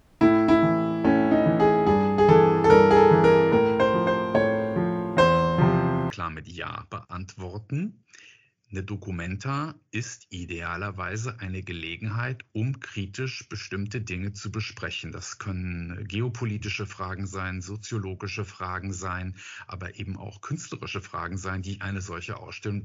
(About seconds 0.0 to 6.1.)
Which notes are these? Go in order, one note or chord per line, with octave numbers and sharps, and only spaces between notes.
A2 E4
E4
E3
A2 C#4
D#4
E3
G#4
G2 G#4
G#4
E3 A4
A4
G2 A#4
G#4
A4
E3
A#4
A2 A#4
C5
F3
C5
A2 C#5
F3
E2 C5
C3 F3